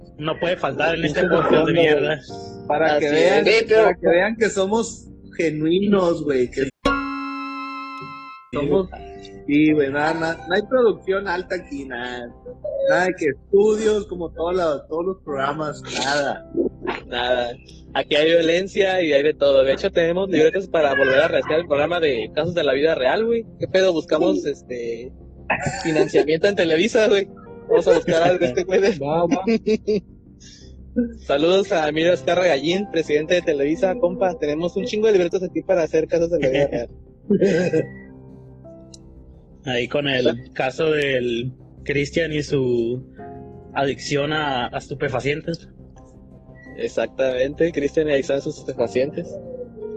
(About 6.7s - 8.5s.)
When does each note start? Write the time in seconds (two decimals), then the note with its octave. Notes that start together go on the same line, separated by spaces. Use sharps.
6.86 C#4 B4 C#5 F#5 C6 C#6 E6 F6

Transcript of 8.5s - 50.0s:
somos, sí, güey, nada, nada, no hay producción alta aquí, nada, nada de que estudios como todos los, todos los programas, nada. Nada. Aquí hay violencia y hay de todo. De hecho, tenemos libretos para volver a rehacer el programa de casos de la vida real, güey. ¿Qué pedo? Buscamos este financiamiento en Televisa, güey. Vamos a buscar algo este güey. de-. Saludos a Emilio Escarra Gallín, presidente de Televisa, compa. Tenemos un chingo de libretos aquí para hacer casos de la vida real. Ahí con el caso del Cristian y su adicción a, a estupefacientes. Exactamente, Cristian y Alexander sus estupefacientes.